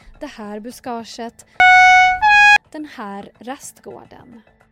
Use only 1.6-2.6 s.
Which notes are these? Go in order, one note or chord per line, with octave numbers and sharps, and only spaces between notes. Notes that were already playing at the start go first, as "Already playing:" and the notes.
Already playing: F#5
G#5